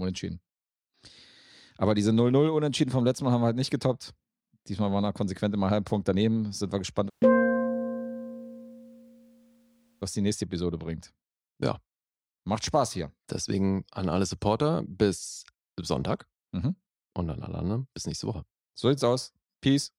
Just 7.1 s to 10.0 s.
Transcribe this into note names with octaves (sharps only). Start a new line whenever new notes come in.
A#3 C5